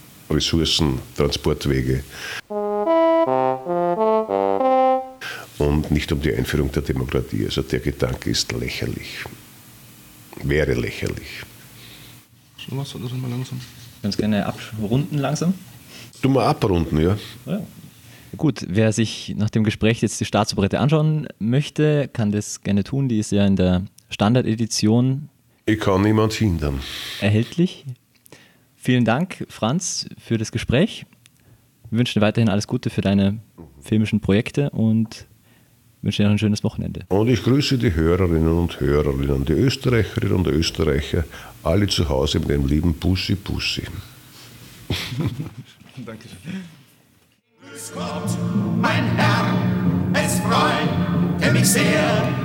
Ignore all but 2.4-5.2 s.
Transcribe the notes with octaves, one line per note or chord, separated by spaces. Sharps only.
G#3
E4
C3
F3
A3
G2
C4